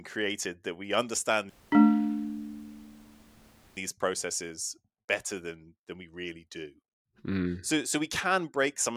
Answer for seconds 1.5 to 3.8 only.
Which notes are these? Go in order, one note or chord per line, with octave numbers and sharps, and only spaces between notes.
A3 D4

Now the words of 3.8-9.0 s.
these processes better than than we really do. Mm. So so we can break some